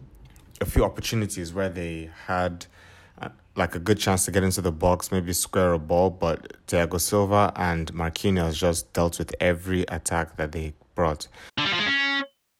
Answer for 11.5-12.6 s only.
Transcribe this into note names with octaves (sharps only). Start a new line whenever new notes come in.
D3
G3
F3
G#3
C#4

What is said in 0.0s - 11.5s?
a few opportunities where they had uh, like a good chance to get into the box, maybe square a ball, but Thiago Silva and Marquinhos just dealt with every attack that they brought,